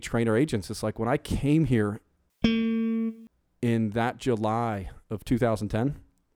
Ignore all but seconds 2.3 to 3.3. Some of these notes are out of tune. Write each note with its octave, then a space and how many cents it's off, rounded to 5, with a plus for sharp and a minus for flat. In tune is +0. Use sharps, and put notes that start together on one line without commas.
A3 +45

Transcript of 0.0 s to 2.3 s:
train our agents. It's like when I came here